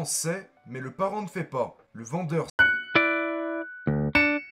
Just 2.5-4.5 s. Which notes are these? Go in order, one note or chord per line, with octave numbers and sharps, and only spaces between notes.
F#6 C#7
E4 D5
D2
D4 C#7 E7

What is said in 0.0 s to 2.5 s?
sait, mais le parent ne fait pas. Le vendeur